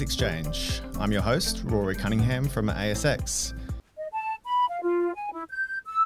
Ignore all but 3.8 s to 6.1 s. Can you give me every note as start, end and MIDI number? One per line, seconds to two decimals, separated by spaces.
3.97 4.07 75
4.13 4.34 81
4.44 4.66 83
4.69 4.80 77
4.82 5.14 65
5.15 5.30 80
5.32 5.43 64
5.49 5.78 91
5.86 6.03 88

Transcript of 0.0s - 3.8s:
Exchange. I'm your host, Rory Cunningham from ASX.